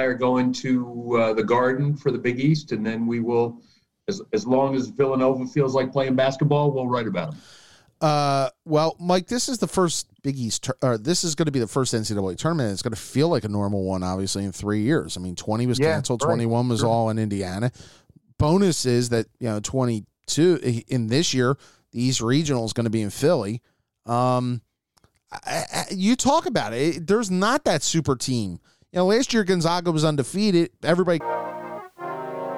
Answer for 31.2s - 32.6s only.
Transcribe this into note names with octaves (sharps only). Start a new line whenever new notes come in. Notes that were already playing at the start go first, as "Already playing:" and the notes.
Already playing: A#2 F3 A#3 D#4
A#4
C5
C5
G#4
F#4
C3 D#3 F#3 C4 F4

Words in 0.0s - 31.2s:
are going to uh, the Garden for the Big East, and then we will, as as long as Villanova feels like playing basketball, we'll write about them. Uh, well, Mike, this is the first Big East, or this is going to be the first NCAA tournament. It's going to feel like a normal one, obviously, in three years. I mean, twenty was yeah, canceled, right. twenty one was sure. all in Indiana. Bonus is that you know twenty two in this year the East Regional is going to be in Philly. Um, I, I, you talk about it, it. There's not that super team. You know, last year Gonzaga was undefeated. Everybody